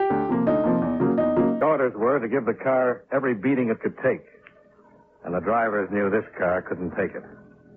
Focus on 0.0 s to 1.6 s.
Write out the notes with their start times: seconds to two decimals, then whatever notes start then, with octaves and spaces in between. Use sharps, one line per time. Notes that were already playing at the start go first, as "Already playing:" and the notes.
Already playing: G4
0.10 D2
0.29 C3 F3 A#3
0.46 D2 D#4
0.64 C3 F3 A#3
0.82 E2
1.00 C#3 F#3 A#3
1.18 E2 D#4
1.36 C#3 F#3 A#3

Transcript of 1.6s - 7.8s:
orders were to give the car every beating it could take. And the drivers knew this car couldn't take it.